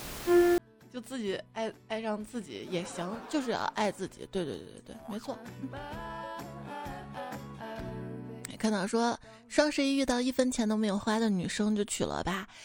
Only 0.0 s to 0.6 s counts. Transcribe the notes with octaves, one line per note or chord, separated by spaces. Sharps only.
F4